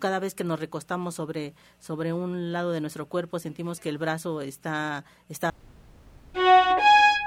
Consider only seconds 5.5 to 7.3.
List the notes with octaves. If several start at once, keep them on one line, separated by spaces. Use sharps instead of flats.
F#4
G#5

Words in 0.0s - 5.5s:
cada vez que nos recostamos sobre sobre un lado de nuestro cuerpo sentimos que el brazo está está